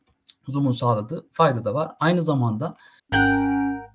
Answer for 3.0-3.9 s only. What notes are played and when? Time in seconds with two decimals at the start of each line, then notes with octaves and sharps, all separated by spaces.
3.12 G#1 C#4 A#4 F#5 G5 F#6 G6